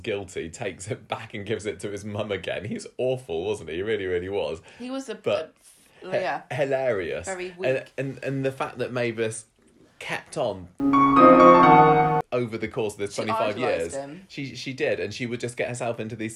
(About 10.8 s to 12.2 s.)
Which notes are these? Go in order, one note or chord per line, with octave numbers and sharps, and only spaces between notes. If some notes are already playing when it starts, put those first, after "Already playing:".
Already playing: C#3
C#6
F3 C4 D#4 D#6
C#6
A5
D#3 F#5